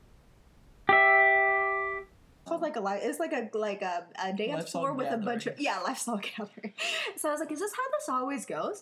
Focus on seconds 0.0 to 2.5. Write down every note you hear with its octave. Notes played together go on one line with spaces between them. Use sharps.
G4 E5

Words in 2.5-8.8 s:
called like a li- it's like a like a, a dance floor with a bunch of yeah lifestyle gathering. So I was like, is this how this always goes?